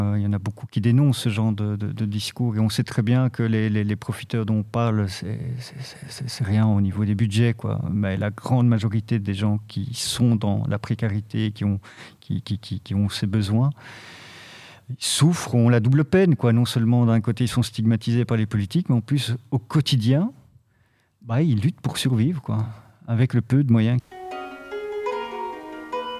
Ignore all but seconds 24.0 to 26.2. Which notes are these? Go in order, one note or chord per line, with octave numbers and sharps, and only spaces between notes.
F#4
C#4 D#5
C#4
G#4
G#4
B4
A#3 A#4
F#4
D#4
A#3
A#3 B4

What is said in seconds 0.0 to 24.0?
Hein. Il y en a beaucoup qui dénoncent ce genre de, discours et on sait très bien que les, profiteurs dont on parle, c'est rien au niveau des budgets. Mais la grande majorité des gens qui sont dans la précarité, qui ont ces besoins, souffrent, ont la double peine. Quoi. Non seulement d'un côté, ils sont stigmatisés par les politiques, mais en plus, au quotidien, bah, ils luttent pour survivre, quoi, avec le peu de moyens